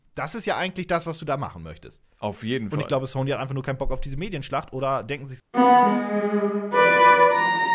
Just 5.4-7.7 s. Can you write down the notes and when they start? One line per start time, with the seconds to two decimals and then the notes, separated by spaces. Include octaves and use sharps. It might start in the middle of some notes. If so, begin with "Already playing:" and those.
5.55 B3
5.86 G#3
6.73 B4 D5
7.32 A#5